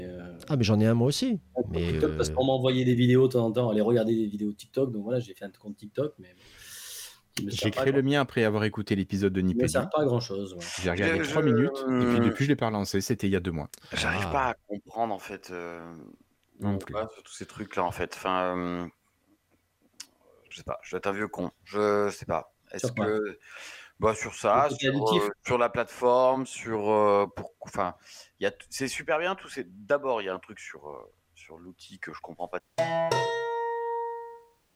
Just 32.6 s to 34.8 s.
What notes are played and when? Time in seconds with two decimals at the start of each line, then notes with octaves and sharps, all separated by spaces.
32.78 E3
33.12 A#4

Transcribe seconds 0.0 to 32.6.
euh, Ah, mais j'en ai un moi aussi. Mais TikTok, euh, parce qu'on m'a envoyé des vidéos de temps en temps, aller regarder des vidéos TikTok. Donc voilà, j'ai fait un compte TikTok, mais. J'ai pas créé le mien après avoir écouté l'épisode de Il me Nipédu. sert pas à grand chose. J'ai regardé Je- 3 je- minutes et puis euh, depuis je l'ai pas relancé. C'était il y a deux mois. J'arrive Ah. pas à comprendre en fait. euh, Non on plus. sur tous ces trucs là en fait. Enfin, euh, je sais pas. Je dois être un vieux con. Je sais pas. Est-ce que bah, sur ça, sur, euh, sur la plateforme, sur euh, pour, enfin, c'est super bien tout. C'est d'abord il y a un truc sur euh, sur l'outil que je comprends pas